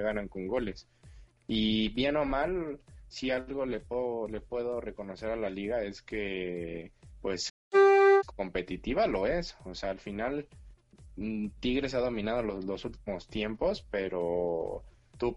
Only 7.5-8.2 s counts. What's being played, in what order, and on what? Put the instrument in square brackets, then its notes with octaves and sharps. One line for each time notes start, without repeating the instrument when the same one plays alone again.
[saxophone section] G4